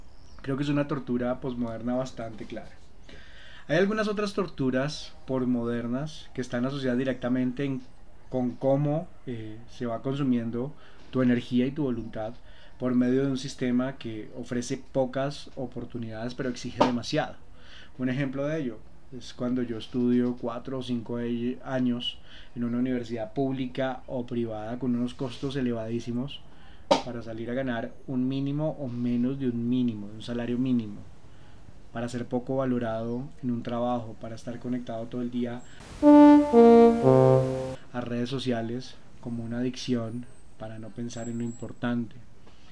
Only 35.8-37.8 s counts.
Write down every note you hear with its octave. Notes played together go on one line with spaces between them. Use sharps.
D4
A#3
C3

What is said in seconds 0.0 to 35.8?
Creo que es una tortura posmoderna bastante clara. Hay algunas otras torturas por modernas que están asociadas directamente con cómo eh, se va consumiendo tu energía y tu voluntad por medio de un sistema que ofrece pocas oportunidades pero exige demasiado. Un ejemplo de ello es cuando yo estudio cuatro o cinco años en una universidad pública o privada con unos costos elevadísimos para salir a ganar un mínimo o menos de un mínimo, de un salario mínimo, para ser poco valorado en un trabajo, para estar conectado todo el día